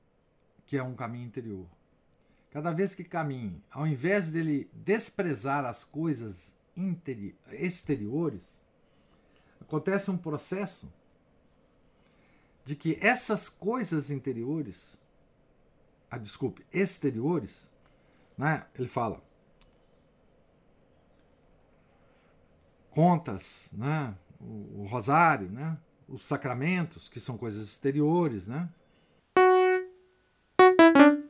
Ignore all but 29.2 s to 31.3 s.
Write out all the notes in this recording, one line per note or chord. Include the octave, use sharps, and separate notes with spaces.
F#4
F#4
E4
C#4
D4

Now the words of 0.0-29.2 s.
que é um caminho interior. Cada vez que caminhe, ao invés dele desprezar as coisas exteriores, acontece um processo de que essas coisas interiores, ah, desculpe, exteriores, né, ele fala, contas, né, o, rosário, né, os sacramentos, que são coisas exteriores, né,